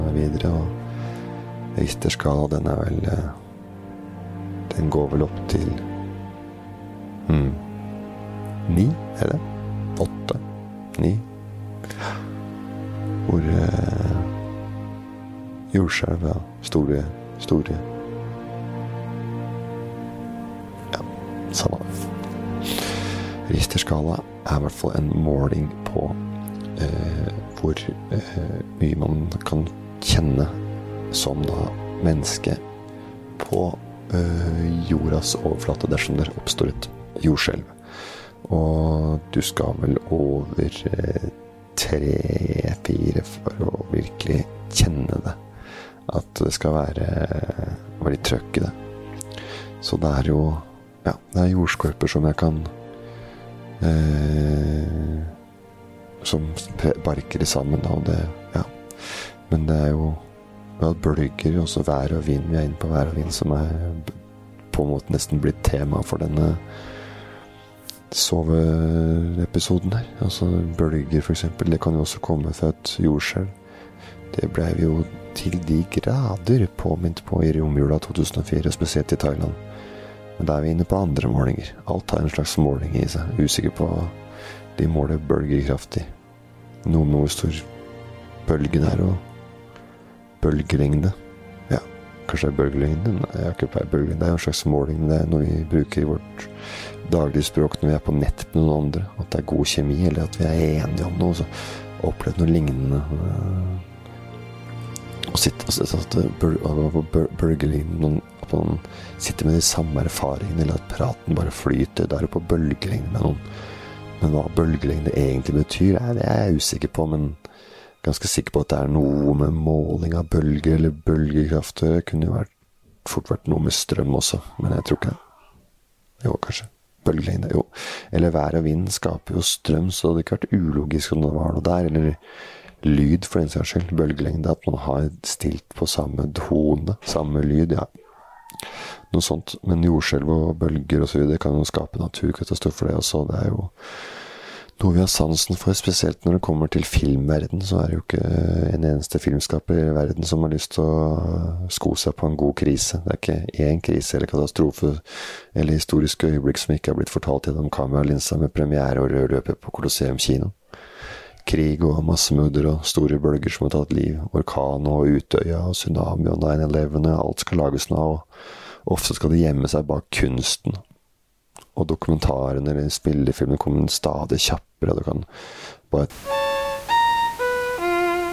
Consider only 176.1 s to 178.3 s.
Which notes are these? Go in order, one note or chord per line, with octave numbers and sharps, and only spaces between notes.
C#5 A5
A#5
B4
F4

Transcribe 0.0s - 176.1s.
videre. og Richterskala, den er vel eh, Den går vel opp til hmm, ni, er det? Åtte? Ni? Hvor eh, jordskjelv, ja. Store, store Ja, samme det. Richterskala er i hvert fall en måling på hvor eh, mye man kan kjenne som da menneske på eh, jordas overflate dersom det oppstår et jordskjelv. Og du skal vel over tre-fire for å virkelig kjenne det. At det skal være, veldig trøkk i det. Så det er jo Ja, det er jordskorper som jeg kan eh, Som barker sammen, og det Ja. Men det er jo ja, bølger, også vær og vind. Vi er inne på vær og vind, som er på en måte nesten blitt tema for denne soveepisoden her. Altså bølger, f.eks. Det kan jo også komme fra et jordskjelv. Det blei vi jo til de grader påminnet på i romjula 2004, spesielt i Thailand. Men da er vi inne på andre målinger. Alt har en slags måling i seg. Usikker på De bølger kraftig. Noe med hvor stor bølgen er, og bølgelengde. Ja, kanskje det er bølgelengde? Nei, jeg har ikke peiling. Bølgelengde er jo en slags måling, det er noe vi bruker i vårt daglige språk når vi er på nett med noen andre. At det er god kjemi, eller at vi er enige om noe. Så opplevd noe lignende. Å sitte på bølgelengden At man sitter med de samme erfaringene, eller at praten bare flyter. Da er du på bølgelengde med noen. Men hva bølgelengde egentlig betyr, det er jeg usikker på. Men ganske sikker på at det er noe med måling av bølger eller bølgekraft Det kunne jo vært, fort vært noe med strøm også, men jeg tror ikke. Jo, kanskje. Bølgelengde. Jo. Eller vær og vind skaper jo strøm, så det hadde ikke vært ulogisk om det var noe der. Eller lyd, for den saks skyld. Bølgelengde. At man har stilt på samme tone, samme lyd. ja noe sånt. Men jordskjelv og bølger osv. kan jo skape naturkatastrofer, det også. Det er jo noe vi har sansen for, spesielt når det kommer til filmverden. Så er det jo ikke en eneste filmskaper i verden som har lyst til å sko seg på en god krise. Det er ikke én krise eller katastrofe eller historiske øyeblikk som ikke har blitt fortalt gjennom kameralinsa med premiere og rød løper på Colosseum kino. Krig og massemorder og store bølger som har tatt liv. Orkan og Utøya og tsunami og 9-11. Alt skal lages nå. og Ofte skal det gjemme seg bak kunsten. Og dokumentarene eller spillefilmene kommer stadig kjappere. Det kan bare